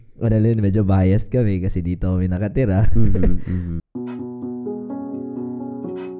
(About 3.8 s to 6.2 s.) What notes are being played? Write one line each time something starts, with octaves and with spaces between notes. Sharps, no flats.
B2
B2
B2
G#3
C#4
B2
B2
C#4
F#3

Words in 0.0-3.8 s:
Manalin, medyo biased kami kasi dito kami nakatira. Mhm, mhm.